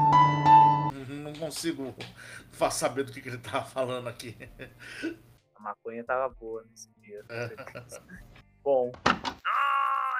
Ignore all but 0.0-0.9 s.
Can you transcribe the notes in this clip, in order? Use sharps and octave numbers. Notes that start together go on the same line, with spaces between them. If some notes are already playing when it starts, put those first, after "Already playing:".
Already playing: D3 A5
B5
A5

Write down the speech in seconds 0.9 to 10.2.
não consigo saber do que, que ele tava falando aqui. A maconha tava boa nesse dia. Bom. Dona